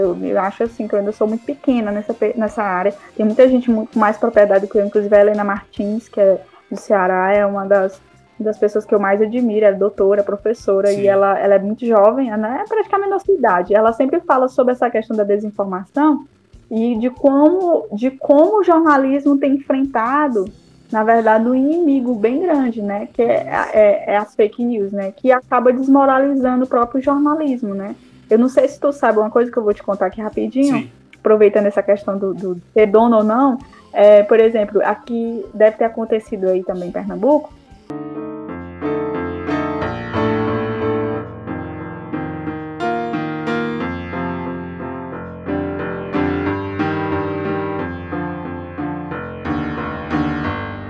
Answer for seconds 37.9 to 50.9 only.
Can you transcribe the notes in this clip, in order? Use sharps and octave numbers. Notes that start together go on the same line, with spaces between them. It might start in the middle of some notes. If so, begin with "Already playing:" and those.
Already playing: D3 A3 D#4
A3 D#4
F2
D3 A3 D#4 A4
F2
D3 A3 D#4 A4
A#1
A2 A3 D4 A4
A#1
A2 A3 D4 A4
F1
F2 D#3
F1
F2 D#3
D#3
A#3 F4
D#3
A#3 F4
F2
C3 F3
F2
C3 F3
F1
F2 D3 G3 D4
F1
F2 D3 G3 D4
G2
D#3 G3
G2
D#3 G3
F2
D3 F3
F2
D3 F3
F1
D#2 D3
F1
D#2 D3
G1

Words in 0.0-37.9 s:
Eu, eu acho assim que eu ainda sou muito pequena nessa, nessa área. Tem muita gente muito mais propriedade que eu, inclusive a Helena Martins, que é do Ceará, é uma das, das pessoas que eu mais admiro, é doutora, professora, Sim. e ela, ela é muito jovem, ela é praticamente nossa idade. Ela sempre fala sobre essa questão da desinformação e de como, de como o jornalismo tem enfrentado na verdade, um inimigo bem grande, né? Que é, é, é, as fake news, né? Que acaba desmoralizando o próprio jornalismo, né? Eu não sei se tu sabe uma coisa que eu vou te contar aqui rapidinho, Sim. aproveitando essa questão do, do ser dono ou não. É, por exemplo, aqui deve ter acontecido aí também em Pernambuco,